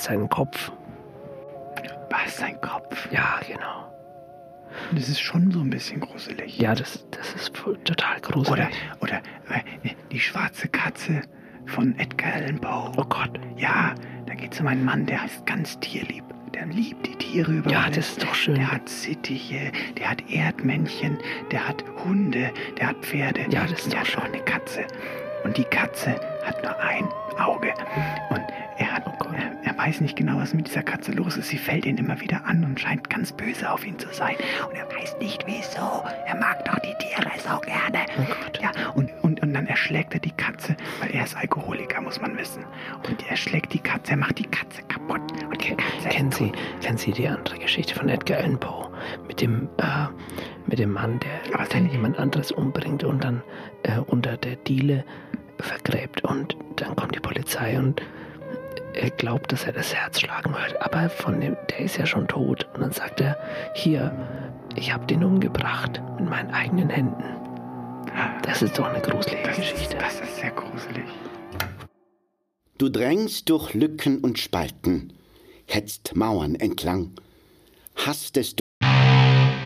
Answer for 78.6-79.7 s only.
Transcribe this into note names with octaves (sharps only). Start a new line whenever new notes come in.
C2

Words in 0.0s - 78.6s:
seinen Kopf. Was, sein Kopf? Ja, genau. Das ist schon so ein bisschen gruselig. Ja, das, das ist total gruselig. Oder, oder äh, die schwarze Katze von Edgar Allan Poe. Oh Gott. Ja, da geht es um einen Mann, der ist ganz tierlieb. Der liebt die Tiere über Ja, alles. das ist doch schön. Der hat Sittiche, der hat Erdmännchen, der hat Hunde, der hat Pferde. Ja, das ist der doch hat auch eine Katze. Und die Katze hat nur ein Auge. Und er hat, Oh er, er weiß nicht genau, was mit dieser Katze los ist. Sie fällt ihn immer wieder an und scheint ganz böse auf ihn zu sein. Und er weiß nicht wieso. Er mag doch die Tiere so gerne. Oh Gott. Ja, und, und, und dann erschlägt er die Katze, weil er ist Alkoholiker, muss man wissen. Und er schlägt die Katze, er macht die Katze kaputt. Und die Katze Kennen Sie, kennen Sie die andere Geschichte von Edgar Allan Poe mit dem, äh, mit dem Mann, der, der jemand anderes umbringt und dann äh, unter der Diele vergräbt und dann kommt die Polizei und er glaubt, dass er das Herz schlagen hört, aber von dem, der ist ja schon tot und dann sagt er, hier, ich habe den umgebracht mit meinen eigenen Händen. Das ist doch eine gruselige Das Geschichte. ist, das ist sehr gruselig. Du drängst durch Lücken und Spalten, hetzt Mauern entlang, hastest